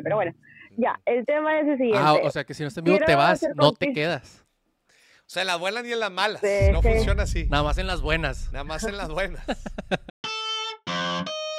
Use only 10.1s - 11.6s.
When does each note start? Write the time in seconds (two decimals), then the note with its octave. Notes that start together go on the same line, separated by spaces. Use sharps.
10.25 A4
10.88 F2
11.27 D#5